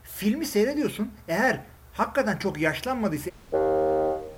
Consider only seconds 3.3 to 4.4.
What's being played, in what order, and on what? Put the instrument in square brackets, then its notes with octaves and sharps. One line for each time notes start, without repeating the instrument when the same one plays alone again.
[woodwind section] D#2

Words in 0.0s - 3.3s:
filmi seyrediyorsun. Eğer hakikaten çok yaşlanmadıysa,